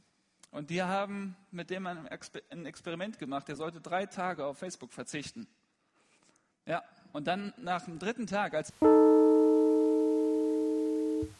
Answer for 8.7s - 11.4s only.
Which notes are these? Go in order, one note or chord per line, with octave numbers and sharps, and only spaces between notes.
D#4 A4